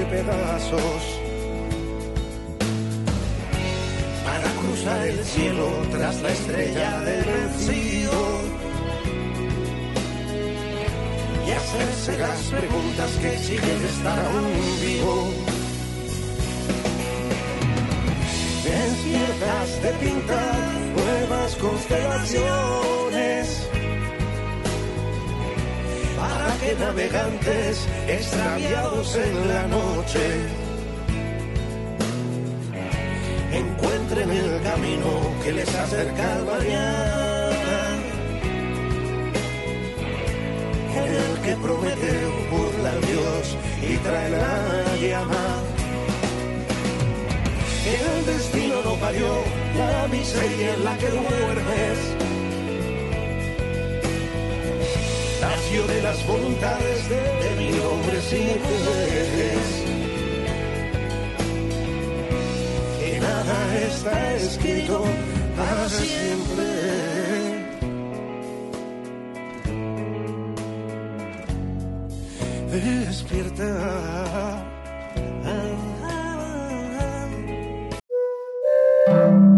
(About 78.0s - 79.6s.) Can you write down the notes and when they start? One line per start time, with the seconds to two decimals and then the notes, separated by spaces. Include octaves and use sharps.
78.09 B4
78.62 C5 D5
79.06 E3 G3